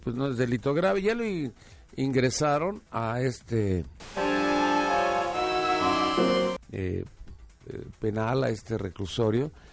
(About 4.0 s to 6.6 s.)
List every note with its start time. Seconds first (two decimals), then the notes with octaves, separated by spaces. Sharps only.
4.17 F3 G3 D4 A4 G#5 A5
4.86 F4 C#5
5.34 D#3 D#4 E4 F#4 E6
5.80 F#2 D5 C6
6.17 F#3 A#3 C4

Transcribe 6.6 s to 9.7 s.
eh, eh, penal, a este reclusorio